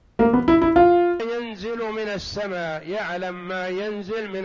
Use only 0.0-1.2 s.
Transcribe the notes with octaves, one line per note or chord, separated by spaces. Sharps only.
A#3
B3
E4
E4
F4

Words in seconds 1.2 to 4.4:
ينزل من السماء يعلم ما ينزل من